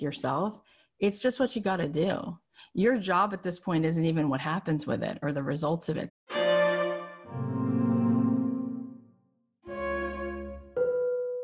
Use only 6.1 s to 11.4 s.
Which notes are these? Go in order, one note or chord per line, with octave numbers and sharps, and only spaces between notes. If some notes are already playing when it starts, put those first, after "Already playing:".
F3 D#4 C5 D5
F#2 A2 C3 A#3 C4
C#2 F4 C#5
B4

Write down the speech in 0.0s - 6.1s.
yourself, it's just what you got to do. Your job at this point isn't even what happens with it or the results of it.